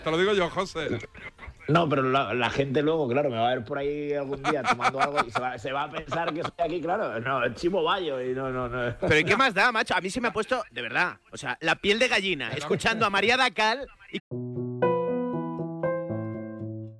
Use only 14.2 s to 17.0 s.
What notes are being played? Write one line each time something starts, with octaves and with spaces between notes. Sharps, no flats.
B2
B2
F3 B4
B3
E3
E3
E3 C5
A2
A2
A2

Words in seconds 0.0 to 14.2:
Te lo digo yo, José. No, pero la, la gente luego, claro, me va a ver por ahí algún día tomando algo y se va, se va a pensar que estoy aquí, claro. No, Chimo Bayo y no, no, no. Pero ¿y qué más da, macho? A mí se me ha puesto, de verdad, o sea, la piel de gallina, escuchando a María Dacal y